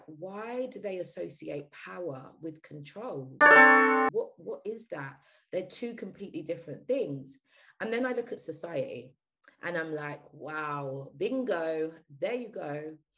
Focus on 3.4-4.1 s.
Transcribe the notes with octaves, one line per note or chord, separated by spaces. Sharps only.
C4 D4 A4 C#5